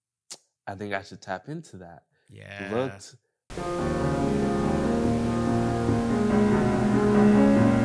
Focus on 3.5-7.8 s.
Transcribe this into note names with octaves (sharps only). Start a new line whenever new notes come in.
F3
D#2
C#3
G#3
F3
D#2
A#3
A#2
F3
A#2
A#3
A#2
G#3
C#2
B2
C#2
G#3
C#2
C#4
A#2